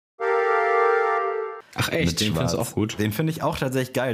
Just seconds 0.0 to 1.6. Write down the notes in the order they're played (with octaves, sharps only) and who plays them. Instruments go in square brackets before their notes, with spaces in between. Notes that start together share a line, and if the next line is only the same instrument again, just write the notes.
[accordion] G4 A4 A#4 F5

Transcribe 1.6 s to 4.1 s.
Ach echt, den findest du schwarz. auch gut? Den finde ich auch tatsächlich geil.